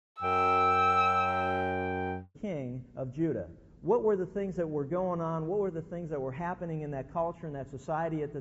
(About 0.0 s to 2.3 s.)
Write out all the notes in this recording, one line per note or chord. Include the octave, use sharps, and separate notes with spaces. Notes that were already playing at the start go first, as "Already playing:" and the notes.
F#2 G5 E6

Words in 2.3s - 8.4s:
king of Judah what were the things that were going on? What were the things that were happening in that culture and that society at the